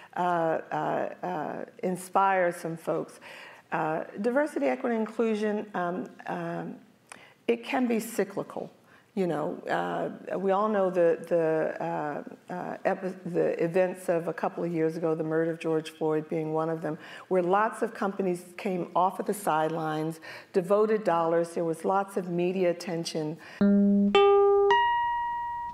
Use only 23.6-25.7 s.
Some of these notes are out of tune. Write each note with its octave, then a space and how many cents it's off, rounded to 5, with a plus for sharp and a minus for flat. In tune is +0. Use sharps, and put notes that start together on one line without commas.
G3 +45
G4 +40
A#5 +35